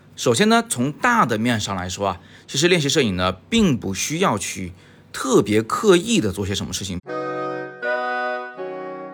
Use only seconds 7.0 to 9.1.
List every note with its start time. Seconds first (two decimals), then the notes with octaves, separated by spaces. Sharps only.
7.05 C#3 F#3 D#4 B4 D#5
7.81 B3 F#4 B4 D#5
8.55 D#3 F#3 C#4 F#4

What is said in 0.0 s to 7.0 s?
首先呢，从大的面上来说啊，其实练习摄影呢，并不需要去特别刻意的做些什么事情。